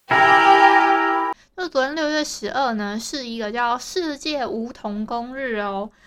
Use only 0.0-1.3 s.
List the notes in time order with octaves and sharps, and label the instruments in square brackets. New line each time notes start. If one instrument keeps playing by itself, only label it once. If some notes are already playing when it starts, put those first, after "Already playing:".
[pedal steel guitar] E4 A#4 [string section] G4 [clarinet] G#5